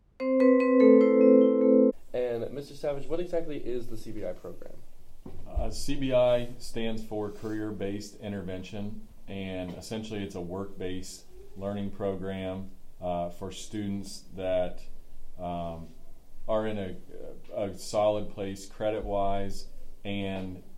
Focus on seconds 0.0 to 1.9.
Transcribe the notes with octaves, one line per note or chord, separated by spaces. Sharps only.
C4 C5
C4 B4
C4 B4
A3 A4
E4 C5
C4
E4
A3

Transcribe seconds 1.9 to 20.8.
And Mr. Savage, what exactly is the CBI program? Uh, CBI stands for Career Based Intervention, and essentially it's a work based learning program uh, for students that um, are in a, a solid place credit wise and